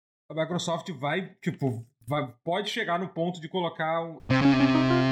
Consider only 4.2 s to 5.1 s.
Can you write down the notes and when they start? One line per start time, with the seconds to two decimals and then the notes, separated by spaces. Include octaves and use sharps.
4.30 C3 C4
4.42 C#3 C#4
4.53 C3
4.60 C#4
4.75 D#4
4.90 F4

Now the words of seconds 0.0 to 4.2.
a Microsoft vai, tipo, vai, pode chegar no ponto de colocar,